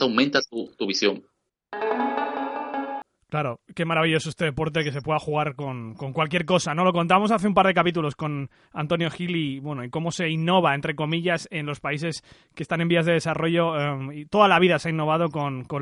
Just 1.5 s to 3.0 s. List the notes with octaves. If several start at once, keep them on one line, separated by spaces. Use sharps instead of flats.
G#3
A3
B3
C#4
D4
C#4
D4
C#4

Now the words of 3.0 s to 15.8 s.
Claro, qué maravilloso este deporte que se pueda jugar con, cualquier cosa, ¿no? Lo contamos hace un par de capítulos con Antonio Gil y, bueno, y cómo se innova, entre comillas, en los países que están en vías de desarrollo em, y toda la vida se ha innovado con, con,